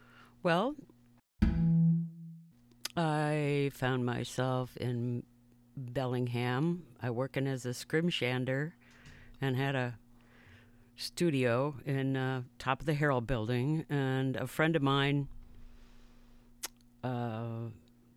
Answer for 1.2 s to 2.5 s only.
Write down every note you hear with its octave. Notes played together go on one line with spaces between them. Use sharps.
E3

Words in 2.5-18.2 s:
I found myself in Bellingham. I working as a scrimshander and had a studio in uh, top of the Herald building and a friend of mine uh,